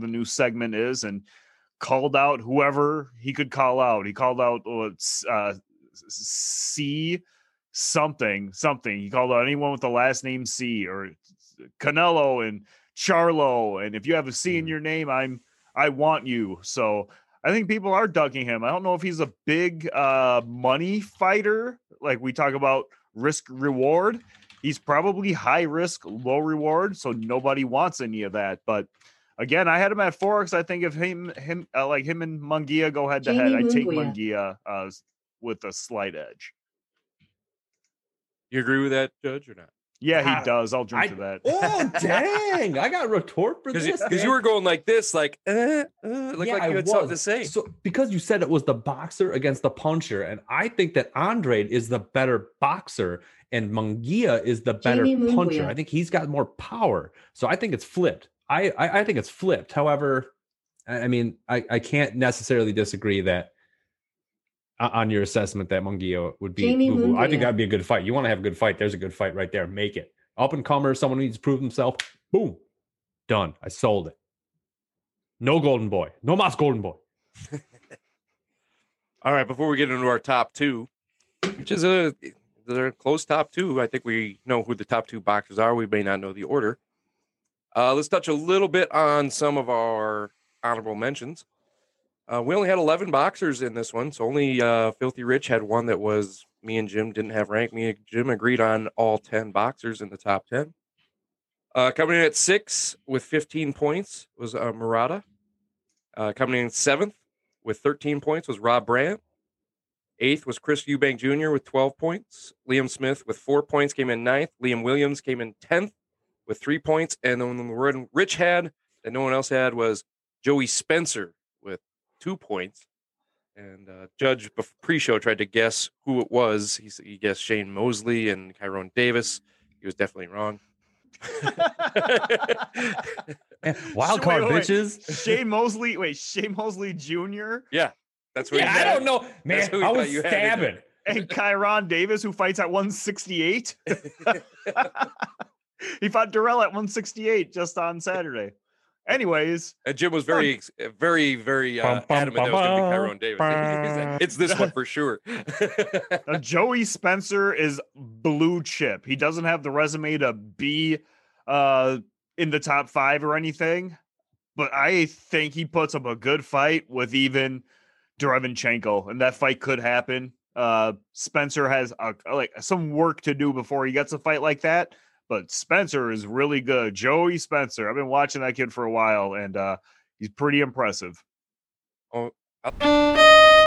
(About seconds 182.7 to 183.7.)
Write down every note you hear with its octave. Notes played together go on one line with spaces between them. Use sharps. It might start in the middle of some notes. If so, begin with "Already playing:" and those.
D4
D#5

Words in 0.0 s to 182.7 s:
the new segment is, and called out whoever he could call out. He called out uh, uh, C something, something. He called out anyone with the last name C or Canelo and Charlo. And if you have a C in your name, I'm I want you. So I think people are ducking him. I don't know if he's a big uh money fighter, like we talk about risk reward. He's probably high risk, low reward, so nobody wants any of that. But again, I had him at four because I think if him him uh, like him and Munguia go head to head, I take Munguia. Mungia uh, with a slight edge. You agree with that, Judge, or not? Yeah, Ah, he does. I'll drink I- to that. Oh, dang. I got a retort for this. Because you, were going like this, like, uh, uh, looked Yeah, like you had something to say. So because you said it was the boxer against the puncher, and I think that Andre is the better boxer and Munguia is the better Jamie Munguia. puncher. I think he's got more power. So I think it's flipped. I I, I think it's flipped. However, I, I mean, I, I can't necessarily disagree that uh, on your assessment that Munguia would be. Jamie boo-boo. I think that'd be a good fight. You want to have a good fight? There's a good fight right there. Make it up and comer. Someone needs to prove himself. Boom, done. I sold it. No golden boy. No mas golden boy. All right, before we get into our top two, which is a they're close top two. I think we know who the top two boxers are. We may not know the order. Uh, let's touch a little bit on some of our honorable mentions. Uh, we only had 11 boxers in this one, so only uh, Filthy Rich had one that was me and Jim didn't have rank. Me and Jim agreed on all 10 boxers in the top 10. Uh, coming in at six with 15 points was uh, Murata. Uh, coming in seventh with 13 points was Rob Brandt. Eighth was Chris Eubank Jr. with 12 points. Liam Smith with four points came in ninth. Liam Williams came in 10th with three points. And then the one Rich had that no one else had was Joey Spencer two points. And uh, Judge pre show tried to guess who it was. He, he guessed Shane Mosley and Kyrone Davis. He was definitely wrong. Wild card Wait, wait, wait. bitches. Shane Mosley. Wait, Shane Mosley Jr. Yeah, that's what Yeah, he I had. don't know, man. who I was you stabbing. and Kyrone Davis, who fights at 168. he fought Dirrell at 168 just on Saturday. Anyways, And Jim was very, ex- very, very uh, Bum, bum, adamant that it was going to be Tyrone Davis. it's this one for sure. uh, Joey Spencer is blue chip. He doesn't have the resume to be uh, in the top five or anything, but I think he puts up a good fight with even Derevinchenko, and that fight could happen. Uh, Spencer has a, like some work to do before he gets a fight like that, but Spencer is really good. Joey Spencer, I've been watching that kid for a while, and uh, he's pretty impressive. Oh, I